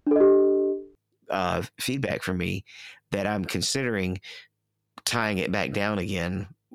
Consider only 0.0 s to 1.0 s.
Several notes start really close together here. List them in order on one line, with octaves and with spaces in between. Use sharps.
D4 A4 D#5 G4